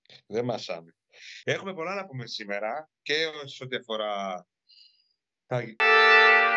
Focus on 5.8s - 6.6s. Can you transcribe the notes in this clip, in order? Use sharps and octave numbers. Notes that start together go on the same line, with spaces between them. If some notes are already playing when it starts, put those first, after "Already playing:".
Already playing: A#3 D4 G4 A4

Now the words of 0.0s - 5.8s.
Δεν μασάμε. Έχουμε πολλά να πούμε σήμερα και σε ό,τι αφορά τα,